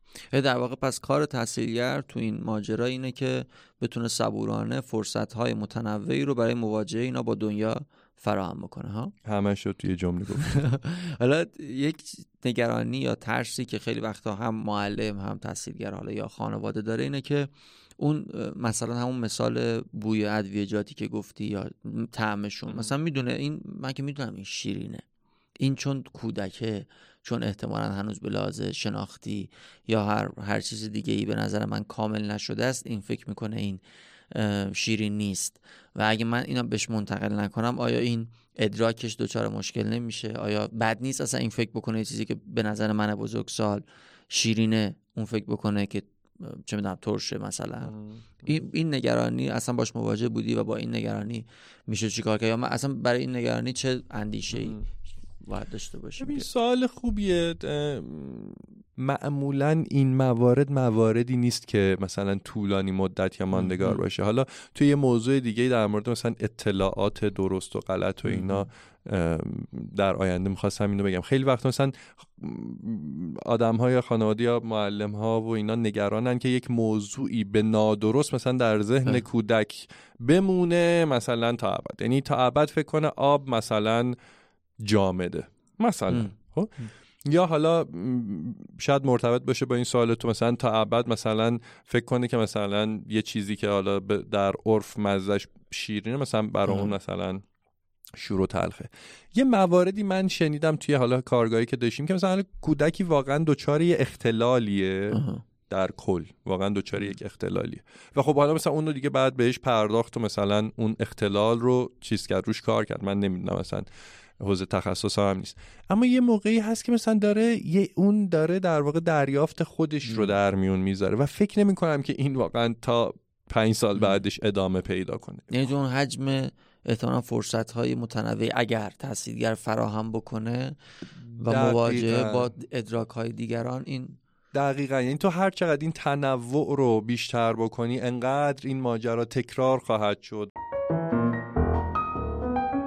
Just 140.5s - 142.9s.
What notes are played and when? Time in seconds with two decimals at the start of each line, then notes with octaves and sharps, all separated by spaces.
140.56 A#5
140.72 C#5
140.90 E3
141.12 A#2
141.33 A#6
141.56 E1
141.74 A#5
141.95 D#6
142.15 D1
142.42 B3
142.56 G5
142.73 C#4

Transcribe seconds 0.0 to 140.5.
در واقع پس کار تحصیلگر تو این ماجرا اینه که بتونه صبورانه فرصت های متنوعی رو برای مواجهه اینا با دنیا فراهم بکنه ها؟ همه شد توی جمله گفت حالا یک نگرانی یا ترسی که خیلی وقتا هم معلم هم تحصیلگر حالا یا خانواده داره اینه که اون مثلا همون مثال بوی ادویجاتی که گفتی یا طعمشون مثلا می‌دونه این من که می‌دونم این شیرینه. این چون کودکه چون احتمالا هنوز به لحاظ شناختی یا هر هر چیز دیگه ای به نظر من کامل نشده است این فکر می‌کنه این شیرین نیست. و اگه من اینا بهش منتقل نکنم آیا این ادراکش دچار مشکل نمیشه؟ آیا بد نیست اصلا این فکر بکنه؟ چیزی که به نظر من بزرگسال شیرینه اون فکر بکنه که چه می‌دونم ترشه مثلا. این, این نگرانی اصلا باش مواجه بودی و با این نگرانی میشه چیکار کرد؟ یا من اصلا برای این نگرانی چه اندیشه ای باید داشته باشیم ببین سوال خوبیه معمولا این موارد مواردی نیست که مثلا طولانی مدت یا ماندگار باشه. حالا توی یه موضوع دیگه در مورد مثلا اطلاعات درست و غلط و اینا در آینده می‌خواستم اینو بگم. خیلی وقت مثلا آدم ها یا خانواده یا معلم ها و اینا نگرانن که یک موضوعی به نادرست مثلا در ذهن کودک بمونه مثلا تا ابد. یعنی تا ابد فکر کنه آب مثلا جامده. مثلا. خب؟ یا حالا شاید مرتبط باشه با این سوال تو مثلا تا ابد مثلا فکر کنه که مثلا یه چیزی که حالا در عرف مزش شیرینه مثلا برای اون مثلا شروع تلخه. یه مواردی من شنیدم توی حالا کارگاهی که داشتیم که مثلا کودکی واقعا دچار یه اختلالیه در کل. واقعا دچار یک اختلالیه. و خب حالا مثلا اون رو دیگه بعد بهش پرداخت و مثلا اون اختلال رو چیز کرد روش کار کرد. من نمی‌دونم مثلا حوزه تخصص هم نیست. اما یه موقعی هست که مثلا داره یه اون داره در واقع دریافت خودش رو در میون می‌ذاره و فکر نمی کنم که این واقعا تا پنج سال بعدش ادامه پیدا کنه. یعنی اون حجم احتمالا فرصت های متنوع اگر تحصیلگر فراهم بکنه و مواجهه با ادراک های دیگران این دقیقا. یعنی تو هر چقدر این تنوع رو بیشتر بکنی انقدر این ماجرا تکرار خواهد شد